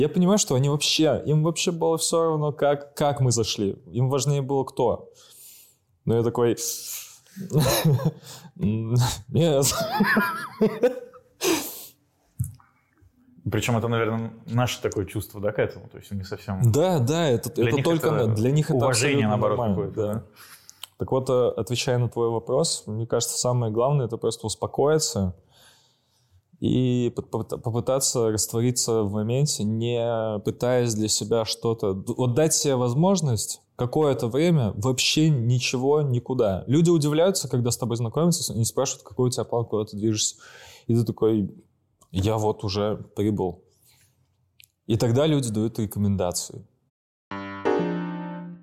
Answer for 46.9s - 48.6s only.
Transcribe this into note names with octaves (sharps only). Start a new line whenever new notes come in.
G2
C4 D4 D#4 F#4 G#4 A#4
F3